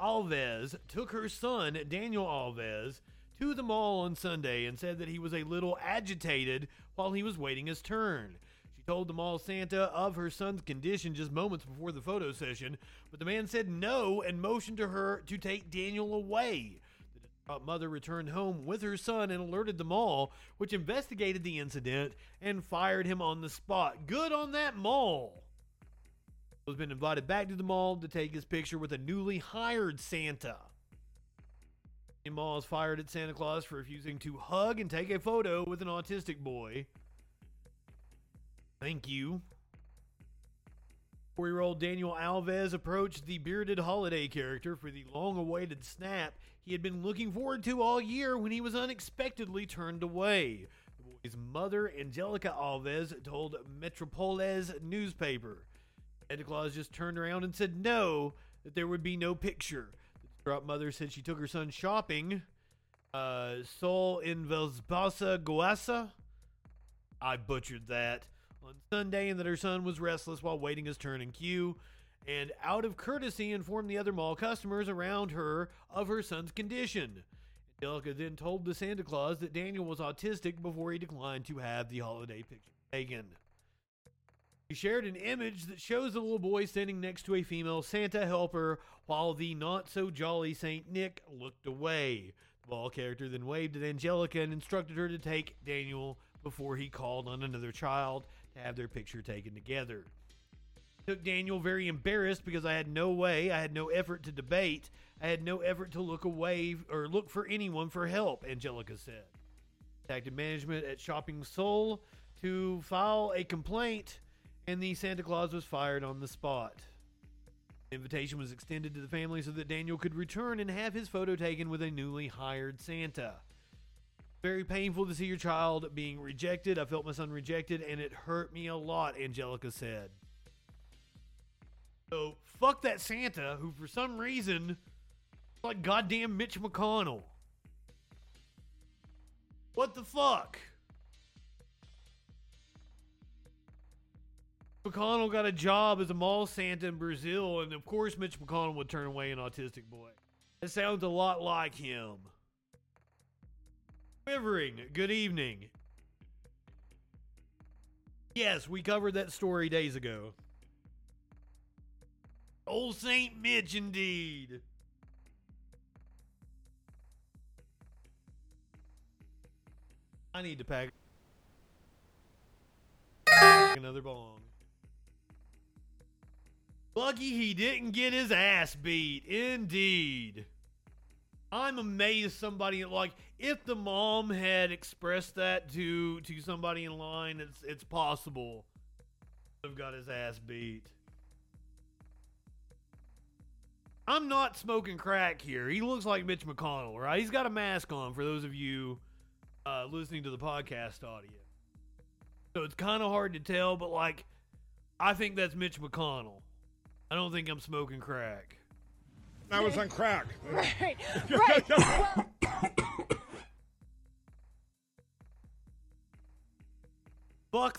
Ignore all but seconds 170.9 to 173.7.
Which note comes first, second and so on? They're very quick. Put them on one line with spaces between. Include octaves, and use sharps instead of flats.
D#5 F5 G#5 G4